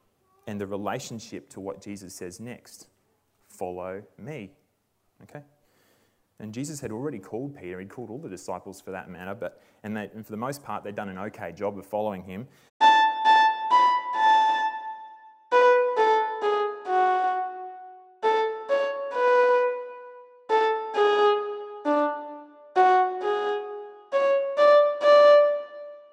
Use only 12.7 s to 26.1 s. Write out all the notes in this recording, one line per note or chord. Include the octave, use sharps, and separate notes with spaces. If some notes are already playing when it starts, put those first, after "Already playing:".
A5
A5
B5
A5
B4
A4
G#4
F#4
A4
C#5
B4
A4
G#4
D4
F#4
G#4
C#5
D5
D5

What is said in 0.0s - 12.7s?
and the relationship to what Jesus says next follow me. Okay? And Jesus had already called Peter, he'd called all the disciples for that matter, but, and, they, and for the most part, they'd done an okay job of following him.